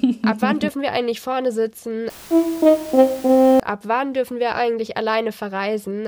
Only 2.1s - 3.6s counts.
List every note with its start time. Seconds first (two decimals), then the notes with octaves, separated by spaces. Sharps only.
2.31 E4
2.63 D#4
2.93 C4
3.25 C4